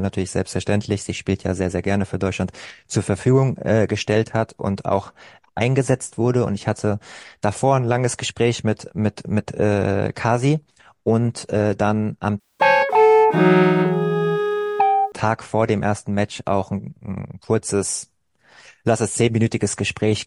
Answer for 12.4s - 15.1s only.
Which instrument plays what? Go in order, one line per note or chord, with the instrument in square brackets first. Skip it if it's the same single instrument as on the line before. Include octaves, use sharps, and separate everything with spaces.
[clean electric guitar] C5 G#5 A5 [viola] C#5
[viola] A4 [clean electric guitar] F#5 A5
[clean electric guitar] E3 [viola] F#3 D#4
[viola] G#4
[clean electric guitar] G5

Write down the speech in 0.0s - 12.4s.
natürlich selbstverständlich, sie spielt ja sehr, sehr gerne für Deutschland, zur Verfügung äh, gestellt hat und auch eingesetzt wurde. Und ich hatte davor ein langes Gespräch mit, mit, mit äh, Kasi und äh, dann am